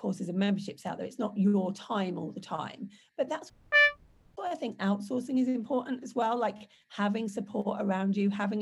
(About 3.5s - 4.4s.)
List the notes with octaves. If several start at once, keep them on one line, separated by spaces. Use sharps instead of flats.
D5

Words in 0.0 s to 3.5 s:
courses and memberships out there. It's not your time all the time. But that's